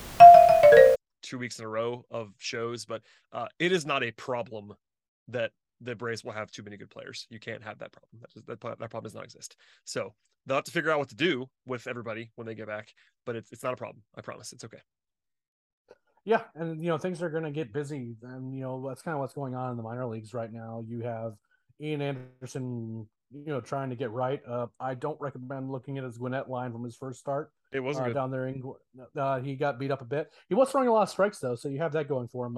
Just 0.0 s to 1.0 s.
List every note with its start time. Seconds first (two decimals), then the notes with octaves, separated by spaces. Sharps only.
0.20 F5
0.34 E5
0.49 E5
0.63 D5
0.72 A#4
0.77 C5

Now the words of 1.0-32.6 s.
two weeks in a row of shows, but uh, it is not a problem that the Braves will have too many good players. You can't have that problem. That, that, that problem does not exist. So they'll have to figure out what to do with everybody when they get back, but it's, it's not a problem. I promise. It's okay. Yeah, and you know things are going to get busy, and you know that's kind of what's going on in the minor leagues right now. You have Ian Anderson, you know, trying to get right. Uh, I don't recommend looking at his Gwinnett line from his first start. It wasn't uh, down there in. Uh, he got beat up a bit. He was throwing a lot of strikes though, so you have that going for him.